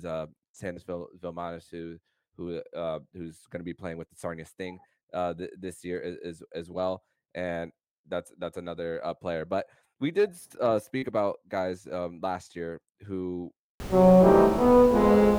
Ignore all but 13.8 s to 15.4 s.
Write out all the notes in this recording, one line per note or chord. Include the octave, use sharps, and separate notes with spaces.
C3 F#3
C3 E3 G3 A3 D#4 G4
B3
F2 G#3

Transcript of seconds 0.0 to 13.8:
uh, Vil- Vilmanis, who who uh, who's going to be playing with the Sarnia Sting uh, th- this year as as well, and that's that's another uh, player. But we did uh, speak about guys um, last year who